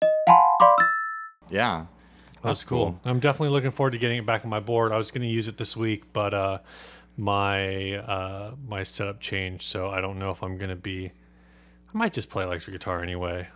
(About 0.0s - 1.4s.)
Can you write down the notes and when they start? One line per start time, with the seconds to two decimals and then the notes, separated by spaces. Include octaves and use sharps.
0.02 D#5
0.27 F5 F#5 G#5 A5 B5 C6
0.60 D5 F5 B5 C6 D6
0.78 E6 A6